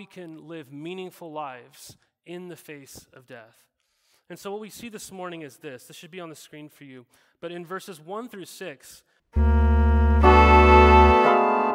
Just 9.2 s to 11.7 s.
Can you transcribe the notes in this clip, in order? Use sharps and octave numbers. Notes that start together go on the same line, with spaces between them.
D2 A#3
A3 B3 D4 F#4 A4 B4 A5
G#3 F5 B5